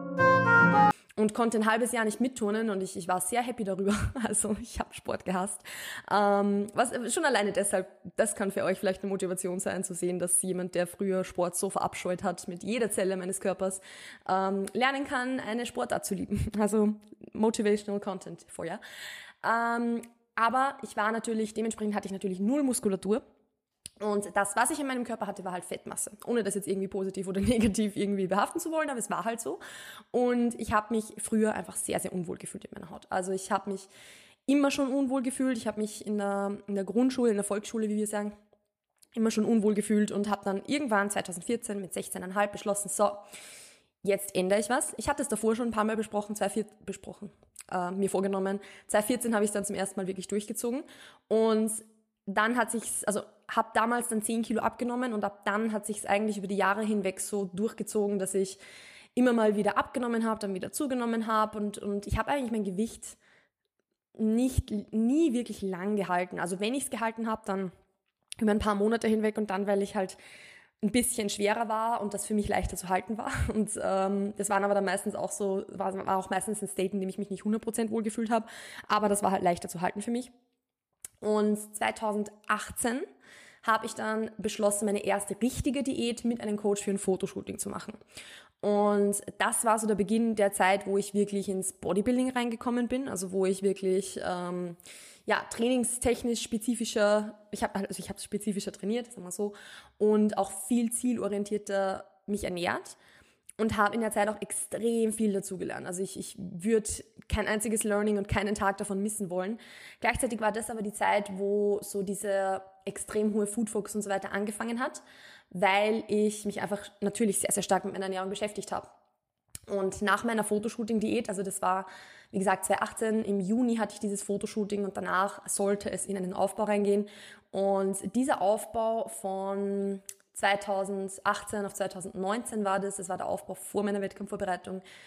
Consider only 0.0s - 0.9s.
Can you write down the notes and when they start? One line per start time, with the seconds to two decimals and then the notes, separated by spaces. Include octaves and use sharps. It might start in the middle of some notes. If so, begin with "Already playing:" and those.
Already playing: F3 C#4
0.18 A#2 C5
0.46 A#4
0.59 F3 G#3 C#4
0.73 G#4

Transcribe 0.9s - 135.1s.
und konnte ein halbes Jahr nicht mitturnen und ich, ich war sehr happy darüber. Also ich habe Sport gehasst. Ähm, was schon alleine deshalb, das kann für euch vielleicht eine Motivation sein, zu sehen, dass jemand, der früher Sport so verabscheut hat, mit jeder Zelle meines Körpers, ähm, lernen kann, eine Sportart zu lieben. Also motivational Content vorher. Ähm, aber ich war natürlich, dementsprechend hatte ich natürlich null Muskulatur. Und das, was ich in meinem Körper hatte, war halt Fettmasse. Ohne das jetzt irgendwie positiv oder negativ irgendwie behaften zu wollen, aber es war halt so. Und ich habe mich früher einfach sehr, sehr unwohl gefühlt in meiner Haut. Also ich habe mich immer schon unwohl gefühlt. Ich habe mich in der, in der Grundschule, in der Volksschule, wie wir sagen, immer schon unwohl gefühlt und habe dann irgendwann 2014 mit 16,5 beschlossen, so, jetzt ändere ich was. Ich hatte es davor schon ein paar Mal besprochen, 2014, besprochen, äh, mir vorgenommen. 2014 habe ich es dann zum ersten Mal wirklich durchgezogen und dann hat sich's, also habe damals dann 10 Kilo abgenommen und ab dann hat sich's eigentlich über die Jahre hinweg so durchgezogen, dass ich immer mal wieder abgenommen habe, dann wieder zugenommen habe und, und ich habe eigentlich mein Gewicht nicht nie wirklich lang gehalten. Also wenn ich es gehalten habe, dann über ein paar Monate hinweg und dann, weil ich halt ein bisschen schwerer war und das für mich leichter zu halten war. Und ähm, das waren aber dann meistens auch so, war, war auch meistens ein State, in dem ich mich nicht 100% wohl gefühlt habe, aber das war halt leichter zu halten für mich. Und 2018 habe ich dann beschlossen, meine erste richtige Diät mit einem Coach für ein Fotoshooting zu machen. Und das war so der Beginn der Zeit, wo ich wirklich ins Bodybuilding reingekommen bin, also wo ich wirklich ähm, ja trainingstechnisch spezifischer, ich habe also ich habe spezifischer trainiert, sagen wir so, und auch viel zielorientierter mich ernährt und habe in der Zeit auch extrem viel dazugelernt. Also ich, ich würde kein einziges Learning und keinen Tag davon missen wollen. Gleichzeitig war das aber die Zeit, wo so diese extrem hohe Food Focus und so weiter angefangen hat, weil ich mich einfach natürlich sehr, sehr stark mit meiner Ernährung beschäftigt habe. Und nach meiner Fotoshooting-Diät, also das war, wie gesagt, 2018, im Juni hatte ich dieses Fotoshooting und danach sollte es in einen Aufbau reingehen. Und dieser Aufbau von 2018 auf 2019 war das, das war der Aufbau vor meiner Wettkampfvorbereitung,